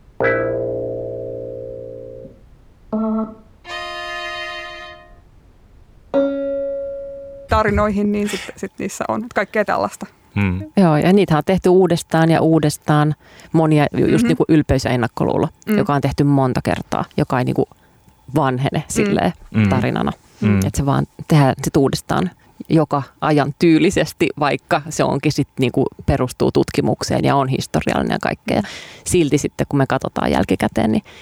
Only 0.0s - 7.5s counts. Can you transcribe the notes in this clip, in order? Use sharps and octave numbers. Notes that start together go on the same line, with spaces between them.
A#1 E4
A3
F4 D#5
C#4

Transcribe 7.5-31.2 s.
tarinoihin, niin sitten sit niissä on kaikkea tällaista. Hmm. Joo, ja niitä on tehty uudestaan ja uudestaan monia, just mm-hmm. niin kuin ylpeys ja ennakkoluulo, mm. joka on tehty monta kertaa, joka ei niin kuin vanhene silleen mm. tarinana. Mm. Että se vaan tehdään sit uudestaan joka ajan tyylisesti, vaikka se onkin sit niinku perustuu tutkimukseen ja on historiallinen ja kaikkea. Silti sitten kun me katsotaan jälkikäteen, niin